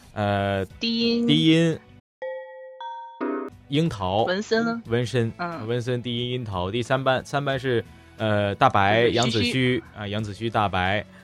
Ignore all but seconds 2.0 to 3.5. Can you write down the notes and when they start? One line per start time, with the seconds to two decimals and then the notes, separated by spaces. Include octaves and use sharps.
2.22 C5
2.80 A#5
3.21 C4 D4 E4 F4 G4 G#4